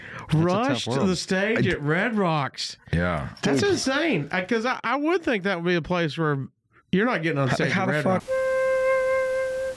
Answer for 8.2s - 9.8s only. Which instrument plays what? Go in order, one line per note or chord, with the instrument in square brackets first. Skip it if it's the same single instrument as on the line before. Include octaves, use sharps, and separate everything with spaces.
[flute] C5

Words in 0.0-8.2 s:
Rush to the stage at Red Rocks. yeah. That's insane. Because I, I would think that would be a place where you're not getting on stage How at the Red fuck?